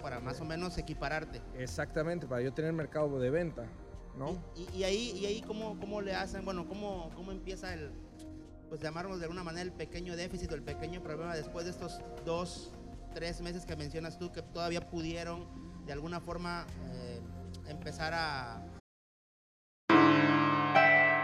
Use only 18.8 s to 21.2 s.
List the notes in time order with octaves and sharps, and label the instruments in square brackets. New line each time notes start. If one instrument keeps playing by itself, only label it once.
[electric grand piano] G#2 D3 [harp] E4
[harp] E5 F#5 G5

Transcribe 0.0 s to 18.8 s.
Para más o menos equipararte. Exactamente, para yo tener mercado de venta, ¿no? Y, ahí, y ahí ¿cómo, ¿cómo, le hacen? Bueno, ¿cómo, ¿cómo empieza el, pues llamarnos de alguna manera el pequeño déficit o el pequeño problema después de estos dos, tres meses que mencionas tú que todavía pudieron de alguna forma eh, empezar a,